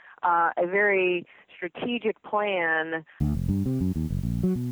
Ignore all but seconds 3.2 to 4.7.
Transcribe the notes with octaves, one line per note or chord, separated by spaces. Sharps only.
D2
F1
G2
C3
F#2
D#2
F#1
A#1
F#3
B2